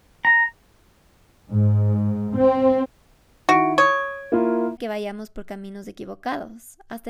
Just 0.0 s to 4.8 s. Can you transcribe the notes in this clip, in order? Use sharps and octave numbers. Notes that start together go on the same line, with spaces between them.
A#5
G#2
C4
D#3 E4 F#4 D7
C#5 D#6
A#3 E4 F4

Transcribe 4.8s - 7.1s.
que vayamos por caminos equivocados hasta